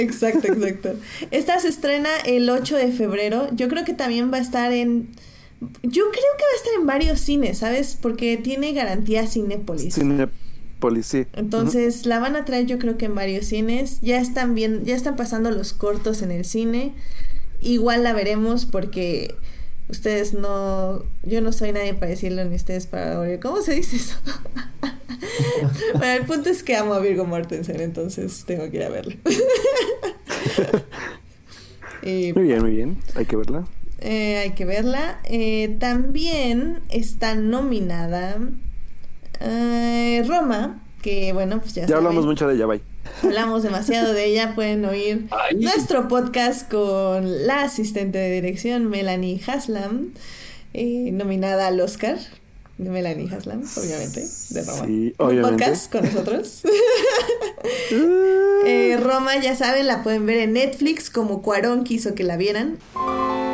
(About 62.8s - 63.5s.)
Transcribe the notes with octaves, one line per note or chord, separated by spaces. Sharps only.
A3 C4 F#4 C6
D6
C6
A5